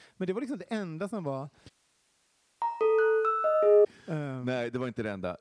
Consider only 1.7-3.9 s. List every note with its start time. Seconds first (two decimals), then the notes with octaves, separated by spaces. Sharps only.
2.62 A#5
2.81 A4
2.99 F#6
3.25 E6
3.44 D#5
3.63 G#4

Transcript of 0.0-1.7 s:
Men det var liksom det enda som var...